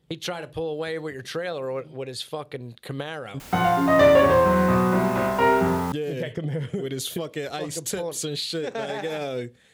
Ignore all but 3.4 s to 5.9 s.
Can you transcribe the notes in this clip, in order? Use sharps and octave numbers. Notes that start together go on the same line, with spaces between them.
F3 F#5
F5
C#3
D#5
E2 D5
C#5
E2
C5
F#3
B2
C2
C2
C3 A#4
F2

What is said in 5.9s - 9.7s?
Yeah, That Camaro. with his fucking ice Fucking tips and shit. Like, yeah,